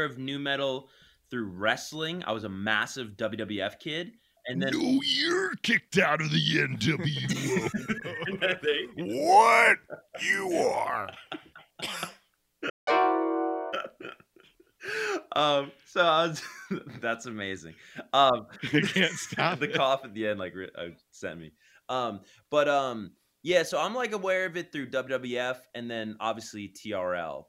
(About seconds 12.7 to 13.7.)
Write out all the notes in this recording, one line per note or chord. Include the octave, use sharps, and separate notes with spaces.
E4 F#4 A#4 C5 D5 F#5